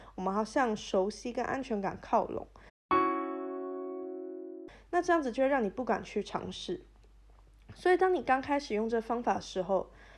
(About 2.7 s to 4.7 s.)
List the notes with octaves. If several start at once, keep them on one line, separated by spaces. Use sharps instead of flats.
C#4 E4 F#4 C#6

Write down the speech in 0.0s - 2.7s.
我们要向熟悉跟安全感靠拢。